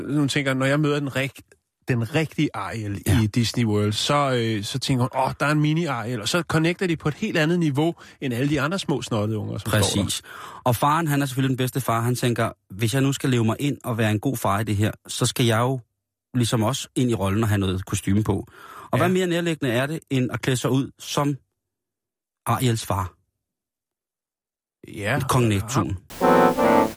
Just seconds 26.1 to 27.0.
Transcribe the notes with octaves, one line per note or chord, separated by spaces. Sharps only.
A#2 E3 F#3 B3 C4 A4
F2 A2 A#3 C4 D4